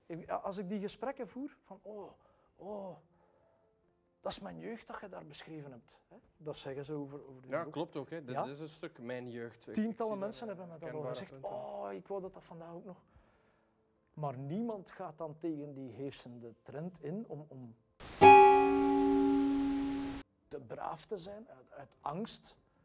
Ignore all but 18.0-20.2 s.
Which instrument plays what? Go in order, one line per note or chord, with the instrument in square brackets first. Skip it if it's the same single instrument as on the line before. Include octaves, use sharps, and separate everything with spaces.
[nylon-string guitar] C#4 G4 F#5 G#5